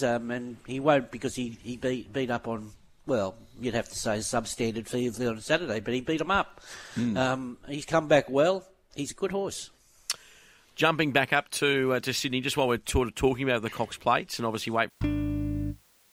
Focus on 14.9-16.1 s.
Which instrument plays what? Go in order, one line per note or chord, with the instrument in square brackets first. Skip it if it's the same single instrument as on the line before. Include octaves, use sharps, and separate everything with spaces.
[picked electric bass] G#1 D4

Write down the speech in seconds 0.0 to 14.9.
Um, and he won't because he, he beat, beat up on, well, you'd have to say substandard fields on Saturday, but he beat him up. Mm. Um, he's come back well. He's a good horse. Jumping back up to uh, to Sydney, just while we're sort of talking about the Cox plates and obviously Weight